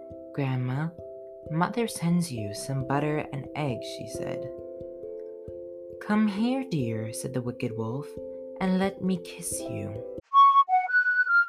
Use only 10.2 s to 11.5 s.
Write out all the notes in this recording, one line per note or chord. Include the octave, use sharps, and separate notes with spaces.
C#6
F#5
F#6
F6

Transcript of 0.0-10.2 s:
Grandma, Mother sends you some butter and eggs, she said. Come here, dear, said the wicked wolf, and let me kiss you.